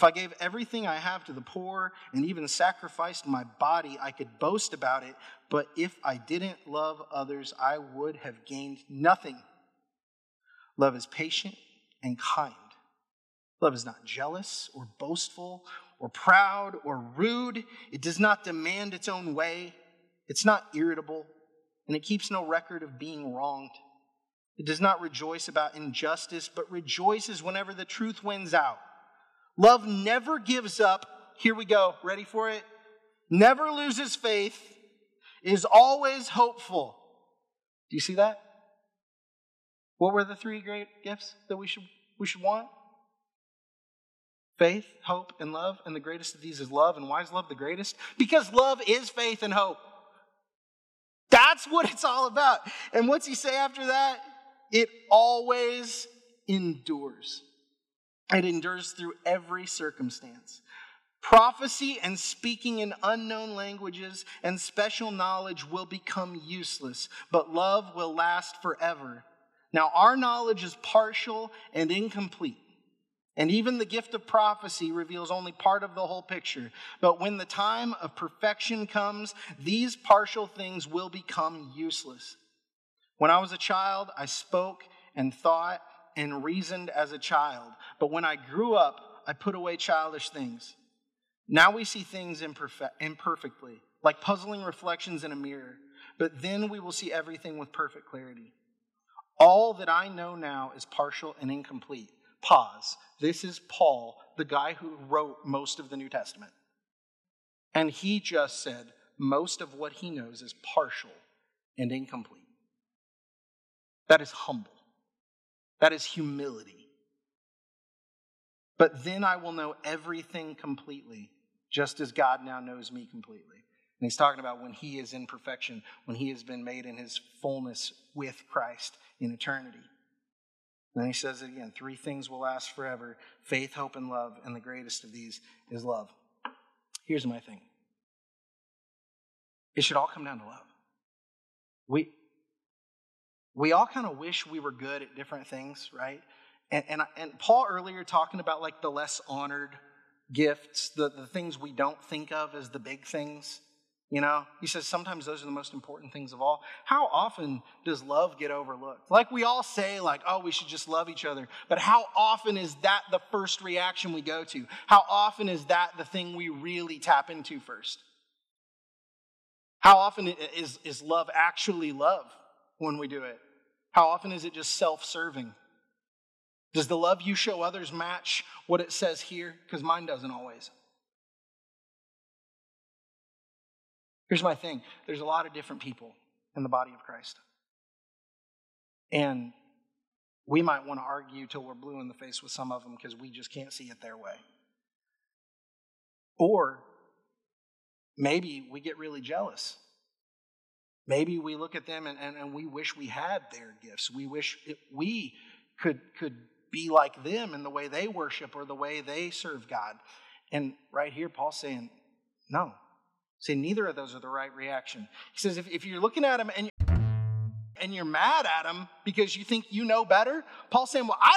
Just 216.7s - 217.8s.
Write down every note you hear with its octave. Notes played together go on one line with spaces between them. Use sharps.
F#2
E2
A2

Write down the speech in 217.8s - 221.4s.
and you're mad at him because you think you know better, Paul's saying, well, I